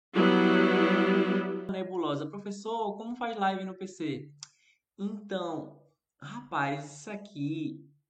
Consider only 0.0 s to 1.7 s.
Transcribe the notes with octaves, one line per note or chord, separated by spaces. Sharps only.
F#3 G3 B3 E4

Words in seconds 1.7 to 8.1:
nebulosa. Professor, como faz live no PC? Então, rapaz, isso aqui